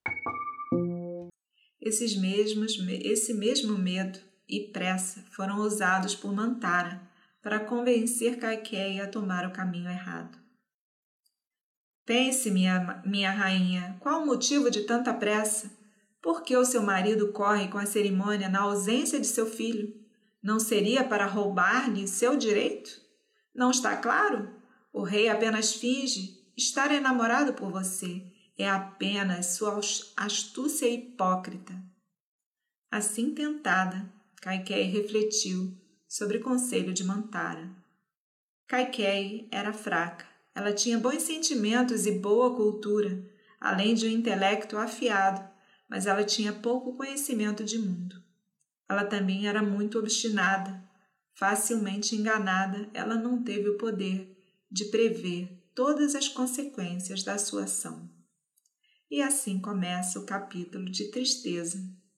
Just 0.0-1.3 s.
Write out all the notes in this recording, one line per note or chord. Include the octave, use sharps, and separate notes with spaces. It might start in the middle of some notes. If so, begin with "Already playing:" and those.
C#7
D6
F3